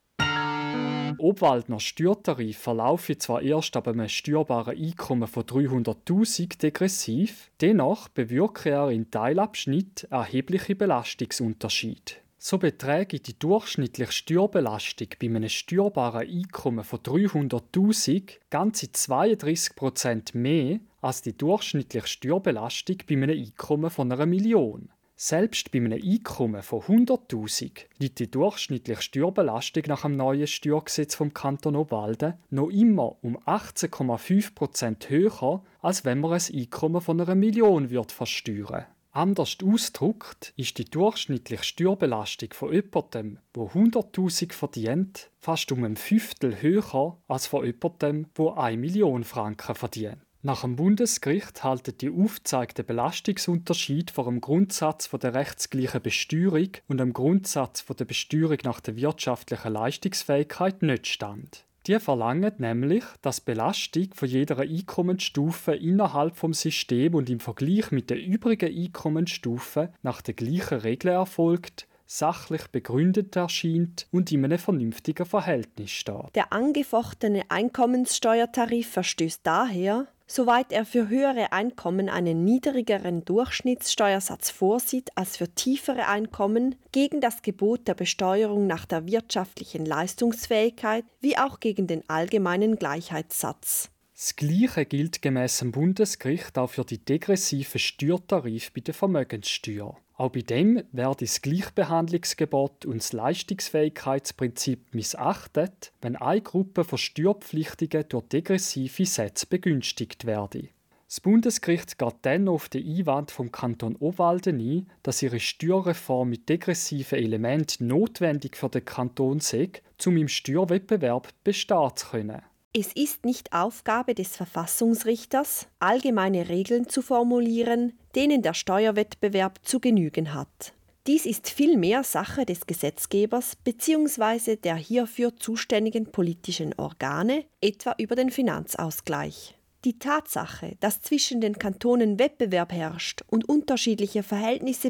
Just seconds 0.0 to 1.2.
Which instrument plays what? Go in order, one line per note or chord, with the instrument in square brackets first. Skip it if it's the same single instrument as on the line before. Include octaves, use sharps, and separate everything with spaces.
[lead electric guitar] D3 [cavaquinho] A#5 [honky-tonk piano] F6 F7
[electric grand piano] G#6
B3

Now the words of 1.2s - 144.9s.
Obwaldner Steuertarif verlaufe zwar erst ab einem steuerbaren Einkommen von 300.000 degressiv, dennoch bewirke er in Teilabschnitt erhebliche Belastungsunterschiede. So beträge die durchschnittliche Steuerbelastung bei einem steuerbaren Einkommen von 300.000 ganze 32% mehr als die durchschnittliche Steuerbelastung bei einem Einkommen von einer Million. Selbst bei einem Einkommen von 100.000 liegt die durchschnittliche Steuerbelastung nach dem neuen Steuergesetz vom Kanton Obwalden noch immer um 18,5% höher, als wenn man ein Einkommen von einer Million wird versteuern Anders ausgedrückt ist die durchschnittliche Steuerbelastung von jemandem, der 100.000 verdient, fast um ein Fünftel höher als von jemandem, der 1 Million Franken verdient. Nach dem Bundesgericht halten die aufgezeigten Belastungsunterschiede vor dem Grundsatz der rechtsgleichen Besteuerung und dem Grundsatz der Besteuerung nach der wirtschaftlichen Leistungsfähigkeit nicht stand. Die verlangen nämlich, dass Belastung von jeder Einkommensstufe innerhalb vom System und im Vergleich mit den übrigen Einkommensstufen nach den gleichen Regeln erfolgt, sachlich begründet erscheint und in einem vernünftigen Verhältnis steht. Der angefochtene Einkommenssteuertarif verstößt daher soweit er für höhere Einkommen einen niedrigeren Durchschnittssteuersatz vorsieht als für tiefere Einkommen, gegen das Gebot der Besteuerung nach der wirtschaftlichen Leistungsfähigkeit wie auch gegen den allgemeinen Gleichheitssatz. Das Gleiche gilt gemäß dem Bundesgericht auch für die degressiven Steuertarife bei der Vermögenssteuer. Auch bei dem werde das Gleichbehandlungsgebot und das Leistungsfähigkeitsprinzip missachtet, wenn eine Gruppe von Steuerpflichtigen durch degressive Sätze begünstigt werde. Das Bundesgericht geht dann auf den Einwand vom Kanton Obwalden ein, dass ihre Steuerreform mit degressiven Elementen notwendig für den Kanton sei, um im Steuerwettbewerb bestehen zu können. Es ist nicht Aufgabe des Verfassungsrichters, allgemeine Regeln zu formulieren, denen der Steuerwettbewerb zu genügen hat. Dies ist vielmehr Sache des Gesetzgebers bzw. der hierfür zuständigen politischen Organe, etwa über den Finanzausgleich. Die Tatsache, dass zwischen den Kantonen Wettbewerb herrscht und unterschiedliche Verhältnisse